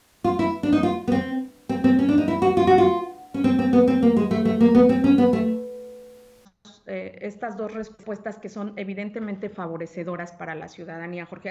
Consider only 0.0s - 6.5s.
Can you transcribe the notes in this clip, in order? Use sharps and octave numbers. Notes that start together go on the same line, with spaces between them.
F4
E4
D4
D#4
F4
B3
C4
C4
C4
C#4
D4
D#4
E4
F#4
F4
F#4
F4
C#4
C4
C4
B3
C4
A#3
G#3
A3
A3
A#3
B3
C4
C#4
B3
A3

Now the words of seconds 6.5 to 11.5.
eh, estas dos respuestas que son evidentemente favorecedoras para la ciudadanía, Jorge.